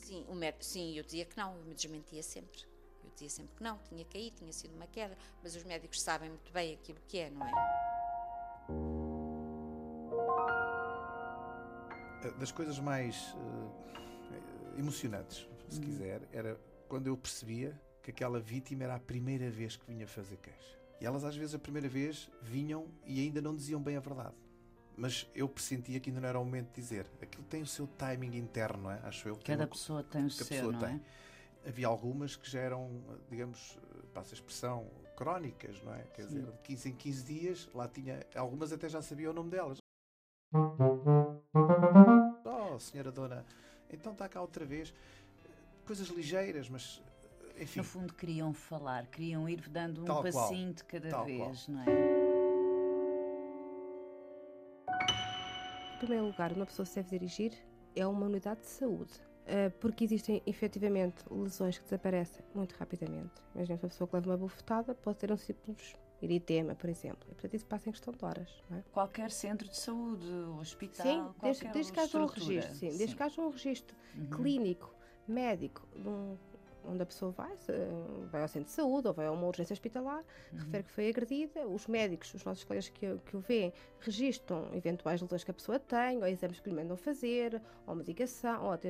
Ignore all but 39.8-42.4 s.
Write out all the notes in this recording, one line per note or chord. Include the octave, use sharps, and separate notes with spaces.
D#3
C3
D3
D#3
F3
F3
G3
A#3